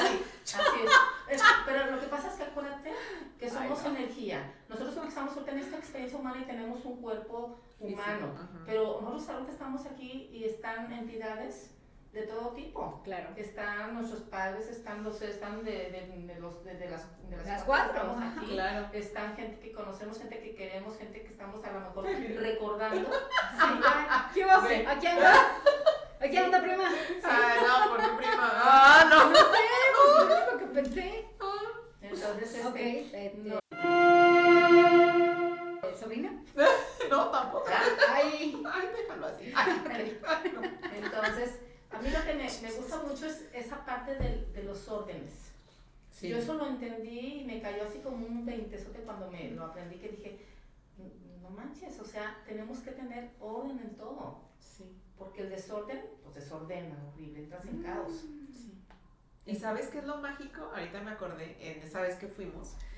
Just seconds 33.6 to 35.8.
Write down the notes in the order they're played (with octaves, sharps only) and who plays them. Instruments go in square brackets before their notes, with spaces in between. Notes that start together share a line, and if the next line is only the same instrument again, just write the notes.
[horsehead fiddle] F4 F5